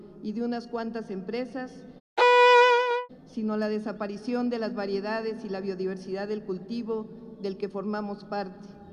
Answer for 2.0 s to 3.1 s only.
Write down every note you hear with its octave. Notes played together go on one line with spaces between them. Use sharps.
B4